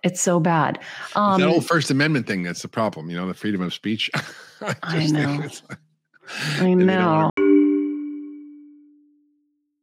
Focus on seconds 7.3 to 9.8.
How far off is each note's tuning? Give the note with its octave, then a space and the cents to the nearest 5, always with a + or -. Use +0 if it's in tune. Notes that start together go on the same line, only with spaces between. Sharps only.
D4 +0 G4 +0